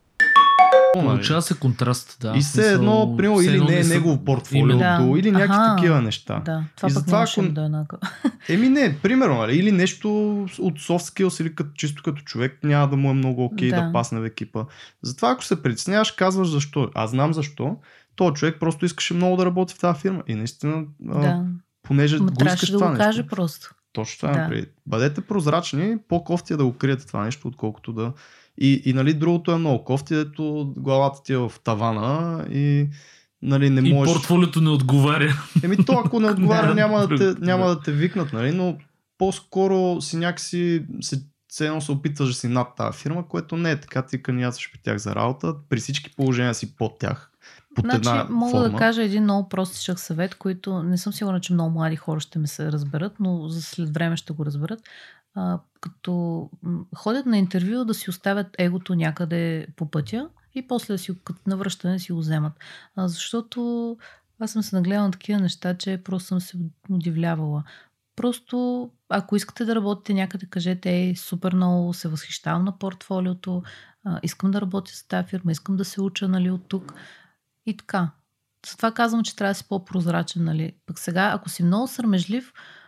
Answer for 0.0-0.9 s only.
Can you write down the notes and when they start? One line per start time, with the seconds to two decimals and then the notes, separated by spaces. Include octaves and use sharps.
0.20 A6
0.36 C#6
0.59 F#5
0.72 C5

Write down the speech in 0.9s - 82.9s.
Нали? Получава се контраст, да. И все едно, примерно, или не е са... негово портфолиото, да. или някакви Аха, такива неща. Да, това и пък затова, ако... да е Еми не, примерно, нали, или нещо от soft skills, или като, чисто като човек няма да му е много окей okay да. да пасне в екипа. Затова ако се притесняваш, казваш защо. Аз знам защо. То човек просто искаше много да работи в тази фирма. И наистина, да. а, понеже Ма, го искаш да това го нещо. каже просто. Точно това да. Преди. Бъдете прозрачни, по-кофти е да го криете това нещо, отколкото да... И, и нали, другото е много кофти, ето главата ти е в тавана и нали, не можеш... И портфолиото не отговаря. Еми то ако не отговаря няма, да те, няма да те викнат, нали, но по-скоро си някакси се все едно се опитваш да си над тази фирма, което не е така, ти кандидатстваш при тях за работа, при всички положения си под тях под значи, една мога форма. да кажа един много простичък съвет, който не съм сигурна, че много млади хора ще ме се разберат, но за след време ще го разберат. А, като ходят на интервю да си оставят егото някъде по пътя и после да си, като навръщане си го вземат. А, защото аз съм се нагледала на такива неща, че просто съм се удивлявала. Просто, ако искате да работите някъде, кажете, ей, супер много се възхищавам на портфолиото, а, искам да работя с тази фирма, искам да се уча нали, от тук. И така. Затова казвам, че трябва да си по-прозрачен. Нали? Пък сега, ако си много сърмежлив,